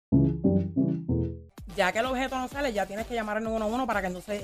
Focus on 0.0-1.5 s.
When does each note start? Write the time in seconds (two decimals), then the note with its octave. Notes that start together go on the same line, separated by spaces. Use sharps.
0.12 C#2 C#3 E3
0.44 F#2 E3 G3 D4 G4
0.76 C#3 E3 G3 C#4
1.08 E2 B2 A3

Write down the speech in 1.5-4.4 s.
Ya que el objeto no sale, ya tienes que llamar al 911 para que entonces